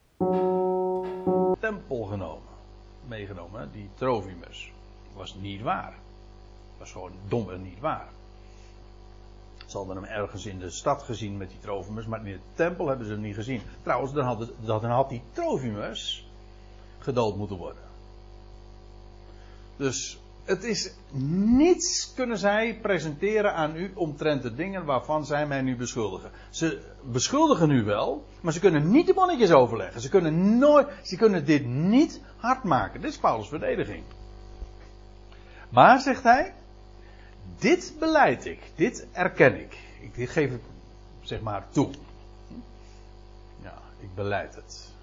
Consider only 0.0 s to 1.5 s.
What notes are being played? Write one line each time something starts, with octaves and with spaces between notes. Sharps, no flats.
F#3
F#3